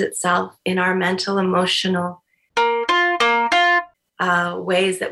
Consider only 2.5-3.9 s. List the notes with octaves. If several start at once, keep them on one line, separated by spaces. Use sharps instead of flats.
A#3
F4
A#3
F4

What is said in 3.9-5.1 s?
uh, ways that